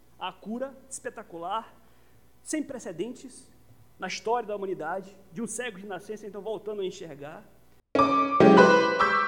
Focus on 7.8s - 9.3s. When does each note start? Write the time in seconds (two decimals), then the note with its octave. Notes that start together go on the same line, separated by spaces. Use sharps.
7.95 C#4 D6
8.40 F#3 G#3 C#4 E4 G4
8.57 B4 C5 B5 F#6
8.99 C#6 D6 E6 G6 B6